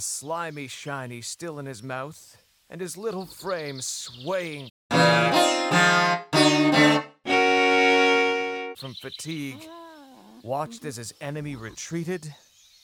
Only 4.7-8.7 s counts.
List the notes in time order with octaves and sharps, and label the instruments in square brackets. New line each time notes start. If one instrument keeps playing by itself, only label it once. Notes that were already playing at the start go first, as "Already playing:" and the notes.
[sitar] A#2 C#3 E3
C4 D#4 F4
D#3 F3 G#3
D3 D#4 F#4
D3 A3 C4
[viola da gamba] C#4 F#4 A#4